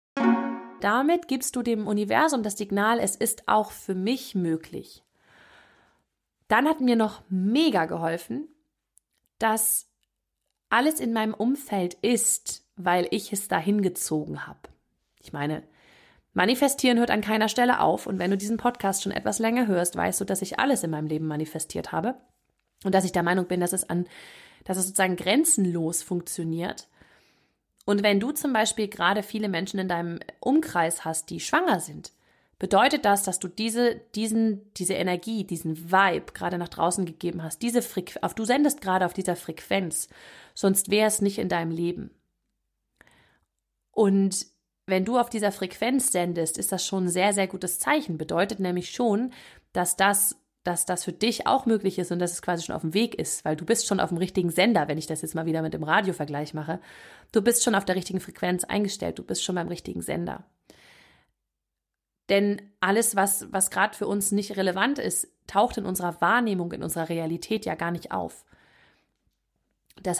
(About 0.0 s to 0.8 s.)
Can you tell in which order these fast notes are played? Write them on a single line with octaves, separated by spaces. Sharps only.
C#4 A#3 F#4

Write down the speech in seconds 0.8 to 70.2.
damit gibst du dem Universum das Signal, es ist auch für mich möglich. Dann hat mir noch mega geholfen, dass alles in meinem Umfeld ist, weil ich es dahin gezogen habe. Ich meine, manifestieren hört an keiner Stelle auf und wenn du diesen Podcast schon etwas länger hörst, weißt du, dass ich alles in meinem Leben manifestiert habe und dass ich der Meinung bin, dass es an dass es sozusagen grenzenlos funktioniert. Und wenn du zum Beispiel gerade viele Menschen in deinem Umkreis hast, die schwanger sind, bedeutet das, dass du diese, diesen, diese Energie, diesen Vibe gerade nach draußen gegeben hast, diese Frequenz, du sendest gerade auf dieser Frequenz, sonst wäre es nicht in deinem Leben. Und wenn du auf dieser Frequenz sendest, ist das schon ein sehr, sehr gutes Zeichen. Bedeutet nämlich schon, dass das dass das für dich auch möglich ist und dass es quasi schon auf dem Weg ist, weil du bist schon auf dem richtigen Sender, wenn ich das jetzt mal wieder mit dem Radiovergleich mache. Du bist schon auf der richtigen Frequenz eingestellt, du bist schon beim richtigen Sender. Denn alles, was, was gerade für uns nicht relevant ist, taucht in unserer Wahrnehmung, in unserer Realität ja gar nicht auf. Das